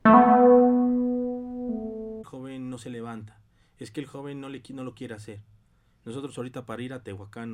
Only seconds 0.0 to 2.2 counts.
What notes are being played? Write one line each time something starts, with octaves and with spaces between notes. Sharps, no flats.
A3
B3
A3